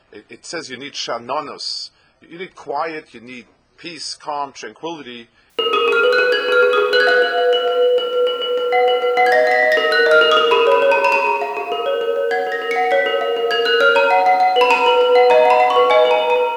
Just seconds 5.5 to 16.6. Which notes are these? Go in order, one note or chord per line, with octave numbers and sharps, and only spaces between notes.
A#4
G#4 D#6
G#4 F6
B4
F#6
G#4
B4 G#6
G#4 F6
G#4
G#4 D#6
B4 F#6
G#6
F5 F#6
B4
F5
B4
B4
B4
B4
B4
B4
B4
B4
F#5
B4
B4
F#5
G#6
D#5 A#6
F#5 B6
D#5
A#6
A#4
A#4 F#6
D#5
F6
A#4
D#6
A#4
G#4 B5
C#5 B5
C#5
A#5
G#4
B5
G#4 A#5
G#4
F5
G#4
A#4
C#5
A#4
C#5
F#5 G#6
A#4
A#6
A#4
F#5 C#7
C#5 B6
A#4
F5
A#4
A#4 G#6
A#4 F#6
C#5 F6
C#5 A#5
F#5
F#5
F#5
B4
B5
B4 A#5
B4
B4
F#5
D#5 A#5
F#5
B5
F#5
C#6
B4
D#5 G#5
B4
A#5
B4
A#5
B4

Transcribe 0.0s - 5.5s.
it, it, says you need shanonos, you need quiet, you need peace, calm, tranquility